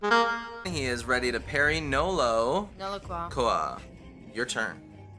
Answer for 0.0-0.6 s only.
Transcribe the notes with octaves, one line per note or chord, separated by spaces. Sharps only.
G#3
A#3